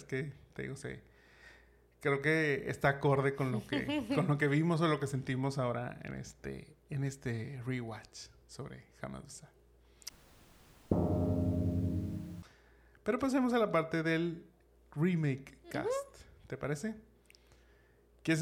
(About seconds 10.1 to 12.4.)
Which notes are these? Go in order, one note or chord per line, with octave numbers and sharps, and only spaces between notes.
G1 F2 G#2